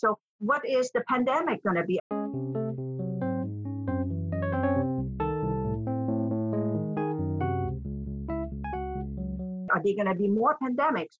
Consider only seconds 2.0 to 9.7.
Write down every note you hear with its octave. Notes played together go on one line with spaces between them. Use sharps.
G#3 C#4 G#4
C3
A3 A4
C3
F#3
G#2 C4 C5
G#2
C#4
F#2 C4 C5
E3
F#2 D#5
C#5
C4 C5
C#4 C#5
C3
C2
D#3 A4 A5
C2
A2
C4
A2
A2
G#3
D#3
D#3 G#4 G#5
F#2
C3 F#4 F#5
C#2
C#2
C#2
C#2 E4 E5
C#2
G#5
C#2 F#4 F#5
C#2
F#3
F#3